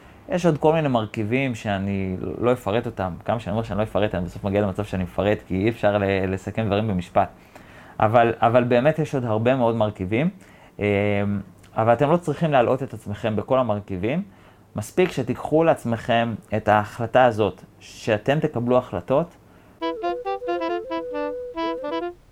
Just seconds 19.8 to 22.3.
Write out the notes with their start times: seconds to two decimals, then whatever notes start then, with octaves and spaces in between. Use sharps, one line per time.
19.82 E4 B4
19.97 A4
20.03 F4 C5
20.11 B4
20.26 G4 B4
20.40 B4
20.48 F4
20.54 C5
20.61 E4
20.69 F4 A4
20.85 C5
20.91 E4
20.99 B4
21.14 D4
21.57 E4
21.62 A4
21.67 B4
21.78 C5
21.83 D4
21.89 E4 B4
22.01 F4